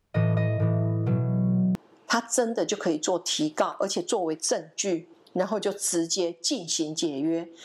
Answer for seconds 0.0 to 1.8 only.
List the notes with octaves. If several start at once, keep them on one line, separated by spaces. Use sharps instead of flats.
A2 E3 D#5
D#5
A2 E3
B2 F#3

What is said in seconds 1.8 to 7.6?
他真的就可以做提告，而且作为证据。然后就直接进行解约，